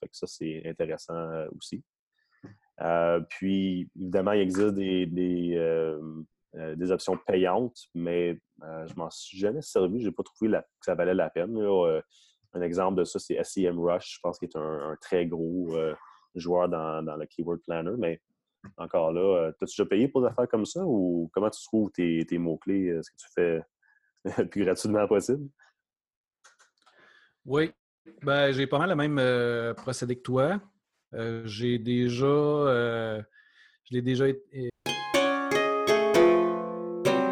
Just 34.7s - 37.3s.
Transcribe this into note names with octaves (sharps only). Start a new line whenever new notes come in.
G#5 C6
C#4 C#5 D5 F#5
G#4 D#5
A3 G#4 C#6
F3 A3 A4 B4
F#3 G3 C4